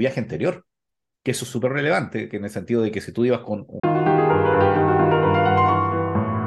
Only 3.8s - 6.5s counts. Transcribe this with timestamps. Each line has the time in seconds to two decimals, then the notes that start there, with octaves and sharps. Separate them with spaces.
3.83 D#3 F4
3.95 F#4
4.06 D#3 G4
4.18 G#4
4.30 G2 A#4
4.45 B4
4.53 G2
4.61 G4
4.75 D#3 G4
4.88 F#4
4.99 D#3 F4
5.11 A#4
5.22 G2 B4
5.34 F5
5.45 G2 F#5
5.57 C6
5.68 E3 C#6
5.92 E3
6.15 A2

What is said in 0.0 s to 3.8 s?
viaje anterior, que eso es súper relevante, que en el sentido de que si tú ibas con